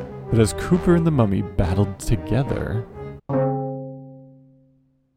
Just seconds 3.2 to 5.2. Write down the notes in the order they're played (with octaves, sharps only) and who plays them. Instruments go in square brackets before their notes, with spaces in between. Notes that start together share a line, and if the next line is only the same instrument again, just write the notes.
[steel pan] C#3 C4